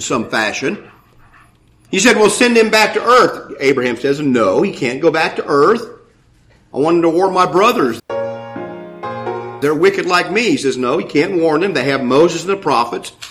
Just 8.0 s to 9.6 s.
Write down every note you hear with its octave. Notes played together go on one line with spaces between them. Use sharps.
A#2 A#4 C#5
F3 G#3
A#2 G#4 C5
F#4 A#4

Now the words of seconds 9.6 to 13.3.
They're wicked like me. He says, no, you can't warn them. They have Moses and the prophets.